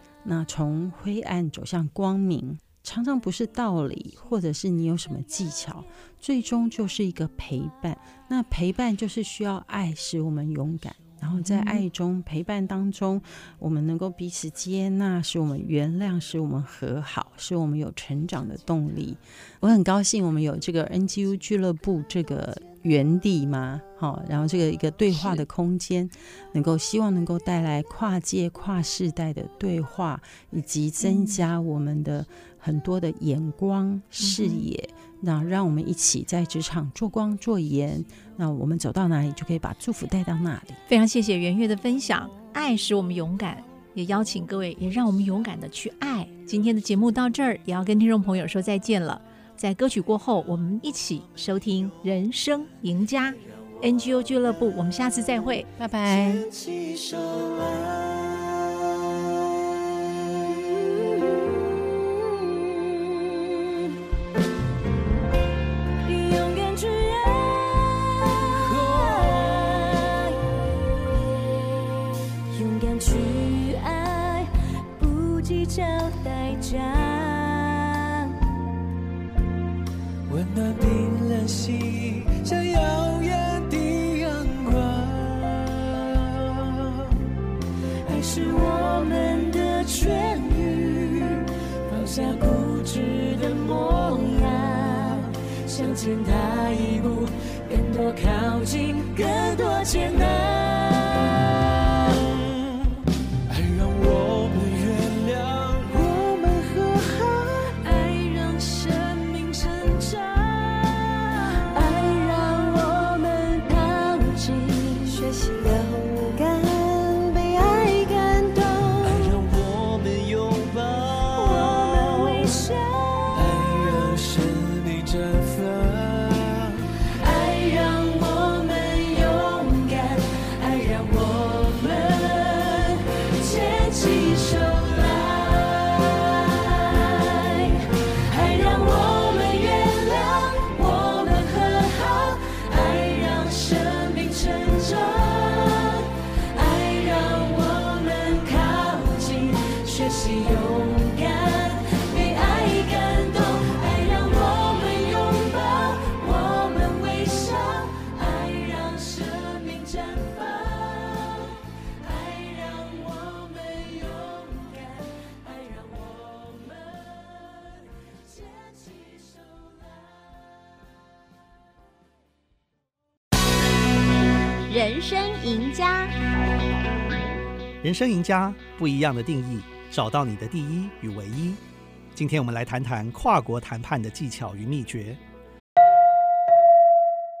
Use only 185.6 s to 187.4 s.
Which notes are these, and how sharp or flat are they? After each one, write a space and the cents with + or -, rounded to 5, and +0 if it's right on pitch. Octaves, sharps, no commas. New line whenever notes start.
F5 +5
F5 -40